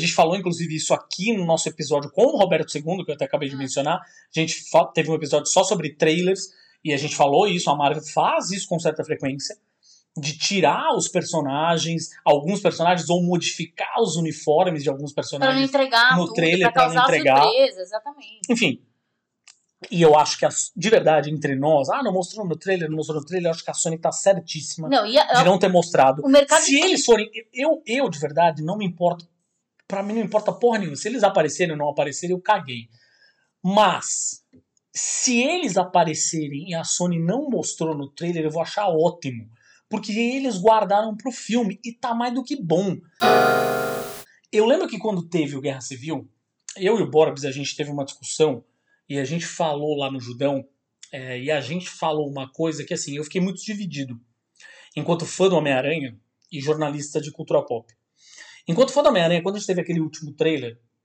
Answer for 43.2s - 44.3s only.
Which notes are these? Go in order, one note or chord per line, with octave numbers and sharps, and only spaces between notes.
C3 D#3 G#3 B3 F4